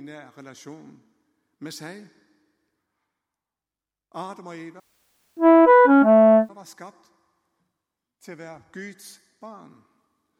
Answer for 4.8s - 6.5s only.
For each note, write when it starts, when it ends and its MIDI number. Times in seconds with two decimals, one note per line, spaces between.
5.39 5.62 64
5.67 5.84 71
5.87 6.00 61
6.04 6.39 57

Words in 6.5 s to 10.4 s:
var skabt til at være Guds barn.